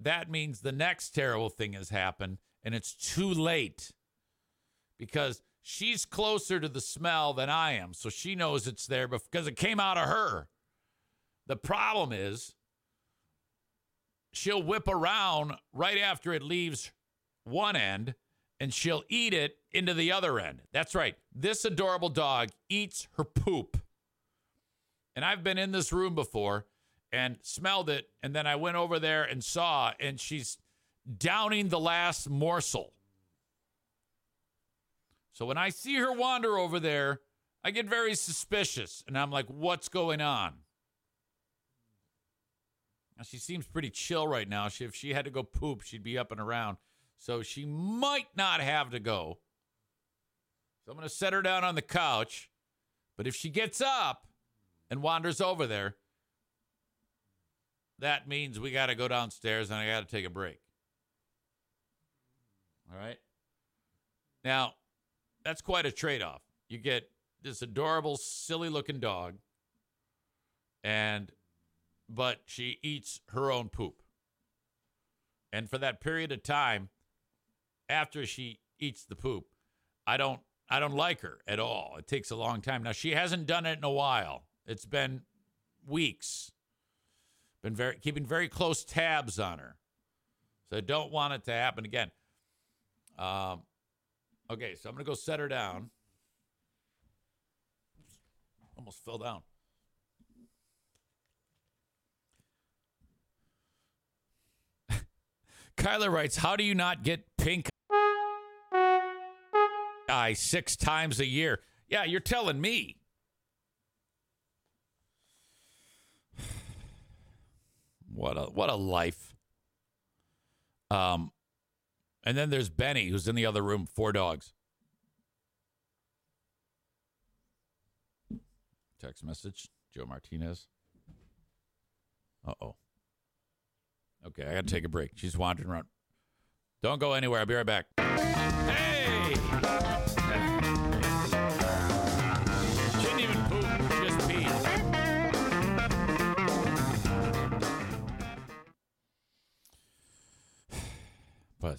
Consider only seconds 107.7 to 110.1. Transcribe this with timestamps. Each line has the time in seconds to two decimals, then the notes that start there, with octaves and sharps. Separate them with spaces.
107.92 G#4
108.73 F#4
109.54 G#4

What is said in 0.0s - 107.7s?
that means the next terrible thing has happened and it's too late because she's closer to the smell than I am, so she knows it's there because it came out of her. The problem is she'll whip around right after it leaves one end and she'll eat it into the other end. That's right. This adorable dog eats her poop. And I've been in this room before and smelled it. And then I went over there and saw, and she's downing the last morsel. So when I see her wander over there, I get very suspicious. And I'm like, what's going on? Now, she seems pretty chill right now. She, if she had to go poop, she'd be up and around. So she might not have to go. So I'm going to set her down on the couch. But if she gets up and wanders over there, that means we got to go downstairs and I got to take a break. All right. Now, that's quite a trade off. You get this adorable, silly looking dog, and but she eats her own poop. And for that period of time, after she eats the poop, I don't I don't like her at all. It takes a long time. Now she hasn't done it in a while. It's been weeks. Been very keeping very close tabs on her. So I don't want it to happen again. Um, okay, so I'm gonna go set her down. Almost fell down. Kyler writes, How do you not get pink